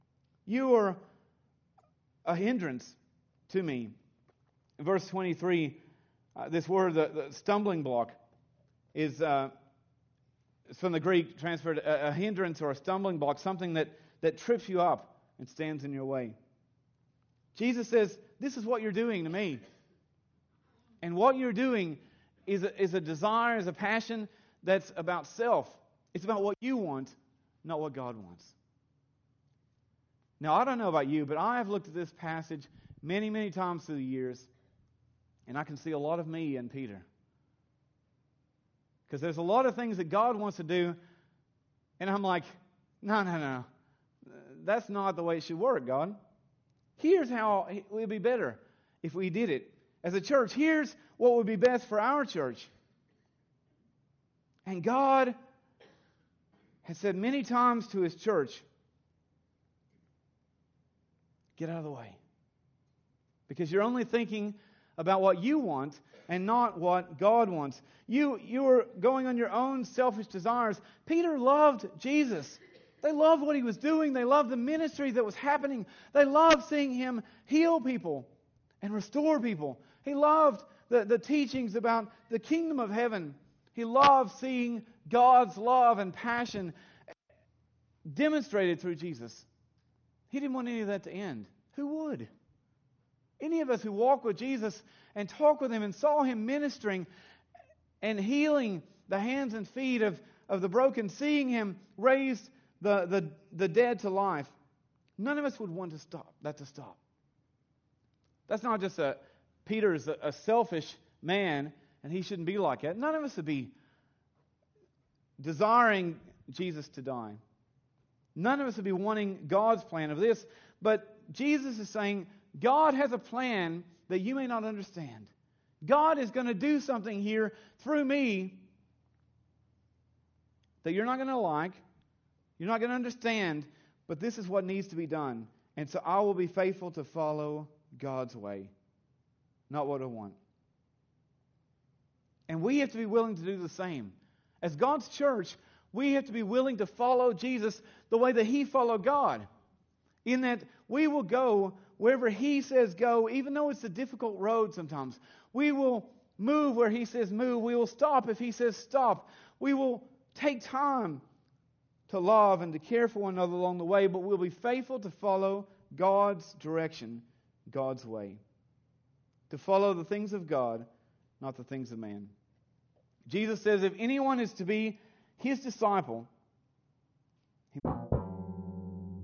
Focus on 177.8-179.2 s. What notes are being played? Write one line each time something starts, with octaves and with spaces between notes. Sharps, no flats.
A#2 C#3 F3 B3
F#2 F3 G3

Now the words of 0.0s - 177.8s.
You are a hindrance to me. In verse 23, uh, this word, the, the, stumbling block, is uh, from the Greek transferred a, a hindrance or a stumbling block, something that, that trips you up and stands in your way. Jesus says, This is what you're doing to me. And what you're doing is a, is a desire, is a passion that's about self. It's about what you want, not what God wants. Now, I don't know about you, but I have looked at this passage many, many times through the years, and I can see a lot of me in Peter. Because there's a lot of things that God wants to do, and I'm like, no, no, no. That's not the way it should work, God. Here's how it would be better if we did it. As a church, here's what would be best for our church. And God has said many times to his church, get out of the way. Because you're only thinking about what you want and not what God wants. You, you are going on your own selfish desires. Peter loved Jesus. They loved what he was doing. They loved the ministry that was happening. They loved seeing him heal people and restore people. He loved the, the teachings about the kingdom of heaven. He loved seeing God's love and passion demonstrated through Jesus. He didn't want any of that to end. Who would? Any of us who walk with Jesus and talk with him and saw him ministering and healing the hands and feet of, of the broken, seeing him raise the, the, the dead to life, none of us would want to stop that to stop. That's not just a Peter's a, a selfish man and he shouldn't be like that. None of us would be desiring Jesus to die. None of us would be wanting God's plan of this. But Jesus is saying, God has a plan that you may not understand. God is going to do something here through me that you're not going to like, you're not going to understand, but this is what needs to be done. And so I will be faithful to follow God's way, not what I want. And we have to be willing to do the same. As God's church, we have to be willing to follow Jesus the way that He followed God. In that we will go wherever He says go, even though it's a difficult road sometimes. We will move where He says move. We will stop if He says stop. We will take time to love and to care for one another along the way, but we'll be faithful to follow God's direction, God's way. To follow the things of God, not the things of man. Jesus says if anyone is to be his disciple, he